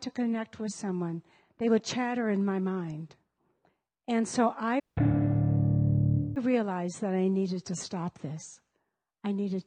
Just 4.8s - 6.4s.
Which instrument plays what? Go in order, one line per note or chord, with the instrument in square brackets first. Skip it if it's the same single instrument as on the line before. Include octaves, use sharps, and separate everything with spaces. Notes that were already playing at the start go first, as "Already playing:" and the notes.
[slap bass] D1 D4